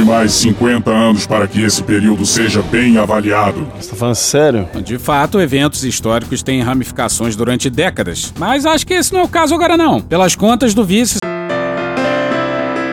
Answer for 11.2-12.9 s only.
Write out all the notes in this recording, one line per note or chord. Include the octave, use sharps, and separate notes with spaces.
F3 E5
C2 D5
C2 F4
C4
C2 D4
C3 E4
C2
E4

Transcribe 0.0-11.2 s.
mais 50 anos para que esse período seja bem avaliado. Você tá falando sério? De fato, eventos históricos têm ramificações durante décadas. Mas acho que esse não é o caso agora não. Pelas contas do vice,